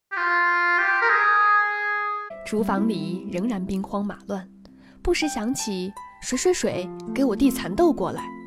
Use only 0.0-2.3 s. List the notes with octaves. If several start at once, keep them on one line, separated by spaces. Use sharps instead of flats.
G4
F4
G4
A#4
G#4